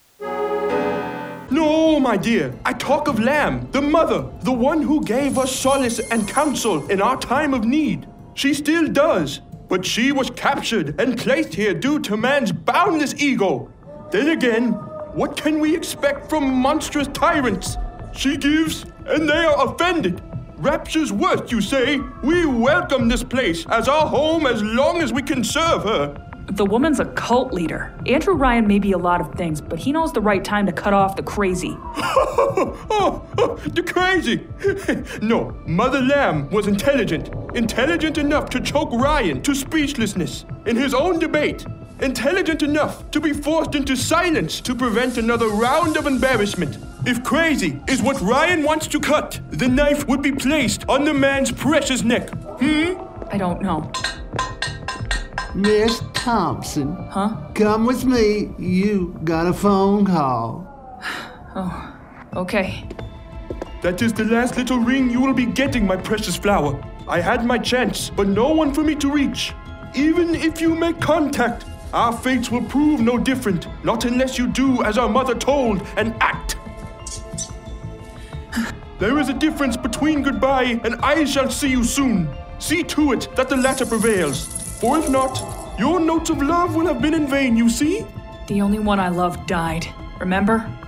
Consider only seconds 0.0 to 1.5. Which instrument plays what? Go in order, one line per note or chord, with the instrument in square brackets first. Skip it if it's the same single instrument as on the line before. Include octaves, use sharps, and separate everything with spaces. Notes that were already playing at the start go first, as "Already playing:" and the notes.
[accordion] E2 F#3 G#4
[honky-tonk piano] F1 B3 D4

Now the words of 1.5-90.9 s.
No, my dear. I talk of Lamb, the mother, the one who gave us solace and counsel in our time of need. She still does. But she was captured and placed here due to man's boundless ego. Then again, what can we expect from monstrous tyrants? She gives, and they are offended. Rapture's worst, you say? We welcome this place as our home as long as we can serve her. The woman's a cult leader. Andrew Ryan may be a lot of things, but he knows the right time to cut off the crazy. oh, oh, the crazy! no, Mother Lamb was intelligent. Intelligent enough to choke Ryan to speechlessness in his own debate. Intelligent enough to be forced into silence to prevent another round of embarrassment. If crazy is what Ryan wants to cut, the knife would be placed on the man's precious neck. Hmm? I don't know. Miss Thompson. Huh? Come with me. You got a phone call. Oh, okay. That is the last little ring you will be getting, my precious flower. I had my chance, but no one for me to reach. Even if you make contact, our fates will prove no different, not unless you do as our mother told and act. There is a difference between goodbye and I shall see you soon. See to it that the latter prevails. For if not, your notes of love will have been in vain, you see? The only one I loved died. Remember?